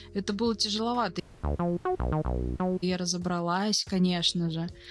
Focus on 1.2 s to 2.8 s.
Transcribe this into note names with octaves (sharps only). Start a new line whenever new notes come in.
D2
F3
F#4
B1
D#3
B1
F#3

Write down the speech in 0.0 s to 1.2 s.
Это было тяжеловато.